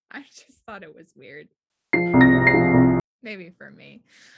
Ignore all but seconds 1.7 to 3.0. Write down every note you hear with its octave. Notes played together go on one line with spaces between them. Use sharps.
F3 C7
C2
A#6
C3
C7
F3
C2